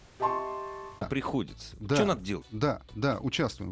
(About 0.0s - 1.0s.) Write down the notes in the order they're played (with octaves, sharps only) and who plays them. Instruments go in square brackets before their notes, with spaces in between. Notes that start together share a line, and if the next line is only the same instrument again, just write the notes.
[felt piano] G4 D#5 E5 A5 C6 C#6